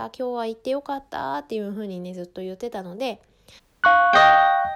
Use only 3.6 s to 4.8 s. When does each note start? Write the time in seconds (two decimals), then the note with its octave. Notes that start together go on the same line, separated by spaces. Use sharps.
3.84 F5 C#6 F#6
4.13 D#5 G5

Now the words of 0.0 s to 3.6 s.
今日は行ってよかったっていう風にねずっと言ってたので